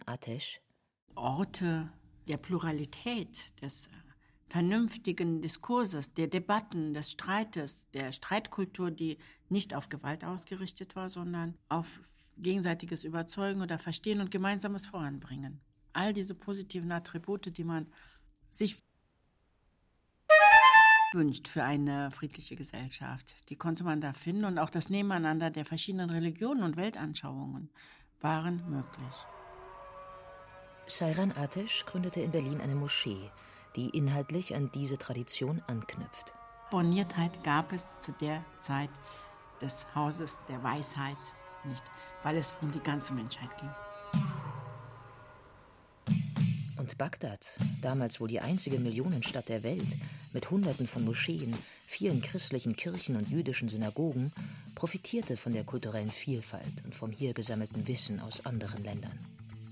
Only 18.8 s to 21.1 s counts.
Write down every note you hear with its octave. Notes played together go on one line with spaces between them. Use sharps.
D#5
G#5
A5
C6
A5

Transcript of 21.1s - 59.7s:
wünscht für eine friedliche Gesellschaft, die konnte man da finden und auch das Nebeneinander der verschiedenen Religionen und Weltanschauungen waren möglich. Sairan Atesh gründete in Berlin eine Moschee, die inhaltlich an diese Tradition anknüpft. Borniertheit gab es zu der Zeit des Hauses der Weisheit nicht, weil es um die ganze Menschheit ging. Und Bagdad, damals wohl die einzige Millionenstadt der Welt, mit Hunderten von Moscheen, vielen christlichen Kirchen und jüdischen Synagogen, profitierte von der kulturellen Vielfalt und vom hier gesammelten Wissen aus anderen Ländern.